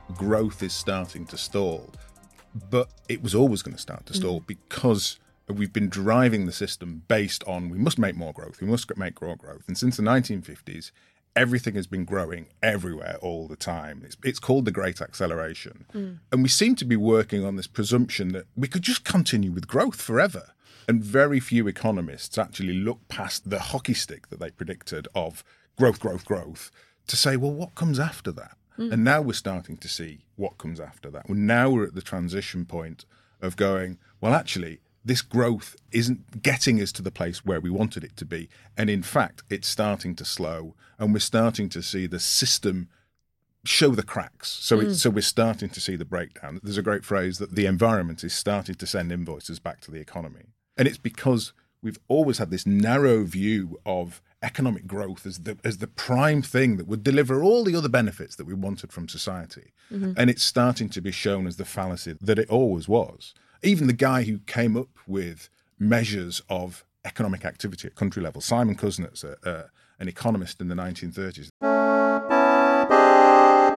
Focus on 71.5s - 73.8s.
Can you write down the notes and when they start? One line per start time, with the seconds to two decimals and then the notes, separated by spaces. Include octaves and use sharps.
71.62 A3 C#4
72.30 B3 C#4 E4 A5
72.90 C4 D4 G4 G#4 C5 D#5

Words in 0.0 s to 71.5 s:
Growth is starting to stall, but it was always going to start to stall mm. because we've been driving the system based on we must make more growth, we must make more growth. And since the 1950s, everything has been growing everywhere all the time. It's, it's called the Great Acceleration. Mm. And we seem to be working on this presumption that we could just continue with growth forever. And very few economists actually look past the hockey stick that they predicted of growth, growth, growth to say, well, what comes after that? Mm. And now we're starting to see what comes after that. Well, now we're at the transition point of going, well, actually, this growth isn't getting us to the place where we wanted it to be. And in fact, it's starting to slow and we're starting to see the system show the cracks. So, mm. it, so we're starting to see the breakdown. There's a great phrase that the environment is starting to send invoices back to the economy. And it's because we've always had this narrow view of economic growth as the as the prime thing that would deliver all the other benefits that we wanted from society. Mm-hmm. And it's starting to be shown as the fallacy that it always was even the guy who came up with measures of economic activity at country level, Simon Kuznets, a, an economist in the 1930s